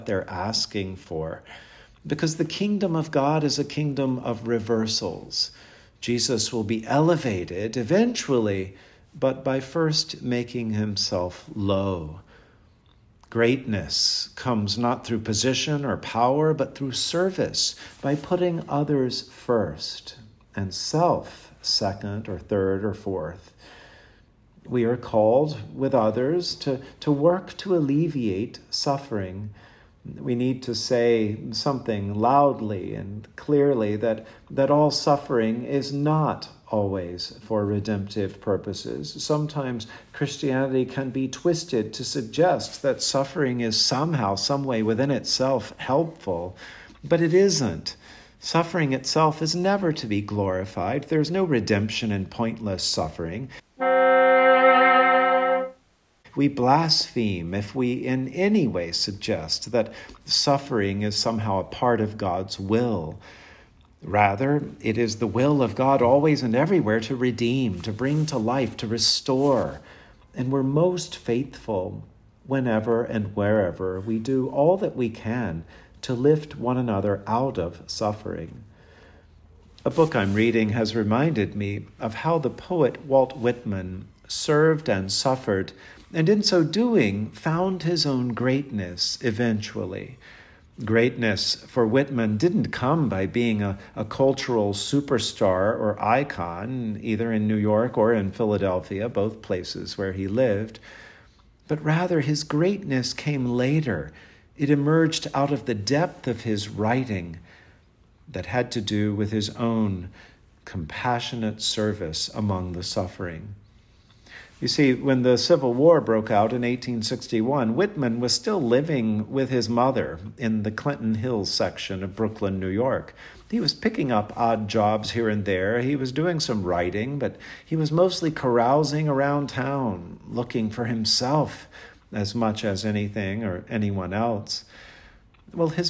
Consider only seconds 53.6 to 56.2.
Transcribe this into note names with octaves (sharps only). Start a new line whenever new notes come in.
F#3 C4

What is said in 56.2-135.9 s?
We blaspheme if we in any way suggest that suffering is somehow a part of God's will. Rather, it is the will of God always and everywhere to redeem, to bring to life, to restore. And we're most faithful whenever and wherever we do all that we can to lift one another out of suffering. A book I'm reading has reminded me of how the poet Walt Whitman served and suffered, and in so doing found his own greatness eventually. Greatness for Whitman didn't come by being a, a cultural superstar or icon, either in New York or in Philadelphia, both places where he lived, but rather his greatness came later. It emerged out of the depth of his writing that had to do with his own compassionate service among the suffering. You see, when the Civil War broke out in 1861, Whitman was still living with his mother in the Clinton Hills section of Brooklyn, New York. He was picking up odd jobs here and there. He was doing some writing, but he was mostly carousing around town, looking for himself as much as anything or anyone else. Well, his